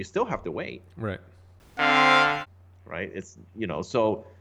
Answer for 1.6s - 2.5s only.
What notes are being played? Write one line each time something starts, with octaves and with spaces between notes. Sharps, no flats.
D3 C4 F5